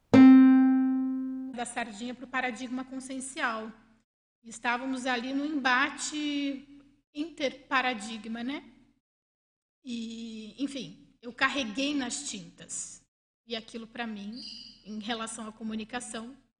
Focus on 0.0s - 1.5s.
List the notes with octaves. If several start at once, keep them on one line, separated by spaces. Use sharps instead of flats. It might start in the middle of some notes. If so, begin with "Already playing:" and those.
C4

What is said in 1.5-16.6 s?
da sardinha para o paradigma consciencial. Estávamos ali no embate interparadigma, né? E, enfim, eu carreguei nas tintas. E aquilo para mim, em relação à comunicação,